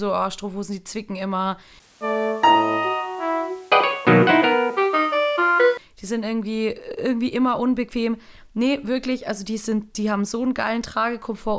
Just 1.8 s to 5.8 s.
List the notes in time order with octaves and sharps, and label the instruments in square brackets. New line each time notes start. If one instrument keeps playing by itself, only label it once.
[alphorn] A3 [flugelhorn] D5
[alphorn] A2 [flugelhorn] D#5 [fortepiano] A#5
[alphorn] F#4
[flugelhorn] E4
[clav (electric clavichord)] G#4 B4 D5 D#5 F#5 G5
C#5
B2 D#3 F#3 A#3
D#4 E4 C5 F#5
B3 A#4
[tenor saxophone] G4
D#4
D5
F4
B4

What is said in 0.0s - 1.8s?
so, oh, Strumpfhosen, die zwicken immer,